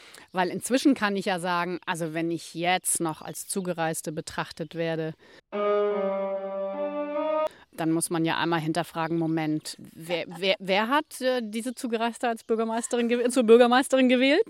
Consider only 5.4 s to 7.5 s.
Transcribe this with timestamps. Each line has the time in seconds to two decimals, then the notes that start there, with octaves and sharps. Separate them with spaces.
5.53 G#3
5.93 G3
6.34 G3
6.73 D4
7.15 D#4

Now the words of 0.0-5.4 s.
Weil inzwischen kann ich ja sagen, also wenn ich jetzt noch als Zugereiste betrachtet werde,